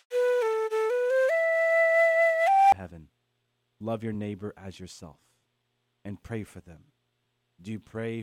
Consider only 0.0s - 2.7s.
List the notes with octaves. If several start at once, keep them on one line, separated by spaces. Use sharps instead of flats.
B4
A4
A4
B4
C5
E5
G5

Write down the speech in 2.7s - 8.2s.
heaven, love your neighbor as yourself and pray for them. Do you pray